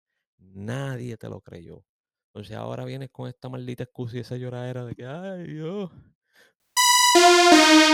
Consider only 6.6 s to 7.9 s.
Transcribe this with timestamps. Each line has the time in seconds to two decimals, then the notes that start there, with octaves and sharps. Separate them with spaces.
6.77 B5
7.15 F4
7.52 D#4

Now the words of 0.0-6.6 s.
Nadie te lo creyó. Entonces ahora vienes con esta maldita excusa y esa lloradera de que, ay Dios,